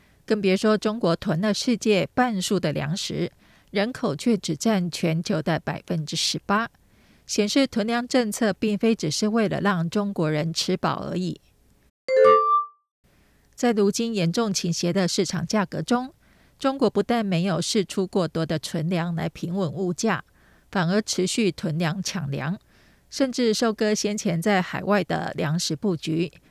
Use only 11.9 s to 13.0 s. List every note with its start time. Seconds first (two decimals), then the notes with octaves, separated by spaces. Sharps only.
12.08 C5
12.16 A4
12.25 D6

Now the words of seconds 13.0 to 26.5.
在如今严重倾斜的市场价格中，中国不但没有释出过多的存粮来平稳物价，反而持续囤粮抢粮。甚至收割先前在海外的粮食布局，